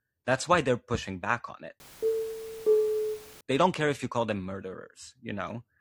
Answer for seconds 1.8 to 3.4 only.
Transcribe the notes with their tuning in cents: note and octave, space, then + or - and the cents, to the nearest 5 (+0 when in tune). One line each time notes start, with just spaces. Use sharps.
A4 +25
A4 -40